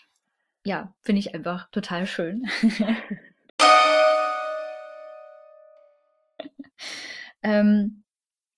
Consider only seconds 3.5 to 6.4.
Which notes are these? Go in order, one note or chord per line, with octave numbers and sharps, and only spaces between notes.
D5 D#5 F#5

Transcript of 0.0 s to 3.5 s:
Ja, finde ich einfach total schön.